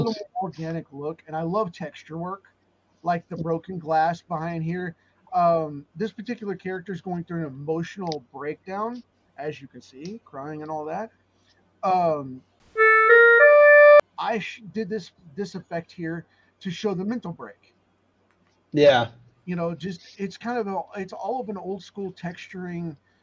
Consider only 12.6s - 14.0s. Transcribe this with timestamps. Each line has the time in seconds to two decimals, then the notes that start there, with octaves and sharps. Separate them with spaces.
12.78 A4
13.09 A#4
13.40 D5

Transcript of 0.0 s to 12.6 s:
it a little organic look, and I love texture work, like the broken glass behind here. Um, this particular character is going through an emotional breakdown, as you can see, crying and all that. Um,